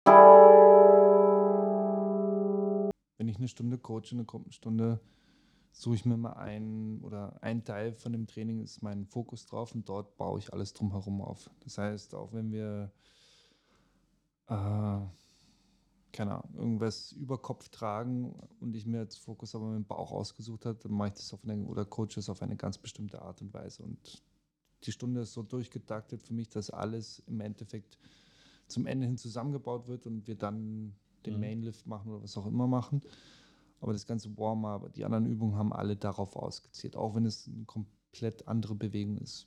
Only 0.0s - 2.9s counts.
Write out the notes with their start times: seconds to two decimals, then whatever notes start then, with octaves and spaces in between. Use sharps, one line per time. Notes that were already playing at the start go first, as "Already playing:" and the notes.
0.06 G3 E4 G#4 A4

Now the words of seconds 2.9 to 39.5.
wenn ich eine Stunde coache, eine Gruppenstunde, suche ich mir mal ein oder ein Teil von dem Training ist mein Fokus drauf und dort baue ich alles drumherum auf. Das heißt, auch wenn wir äh, keine Ahnung, irgendwas über Kopf tragen und ich mir als Fokus aber dem Bauch ausgesucht habe, dann mache ich das auf eine, oder coache es auf eine ganz bestimmte Art und Weise. Und die Stunde ist so durchgetaktet für mich, dass alles im Endeffekt zum Ende hin zusammengebaut wird und wir dann den mhm. Mainlift machen oder was auch immer machen. Aber das ganze Warm-up, die anderen Übungen haben alle darauf ausgezielt, auch wenn es eine komplett andere Bewegung ist.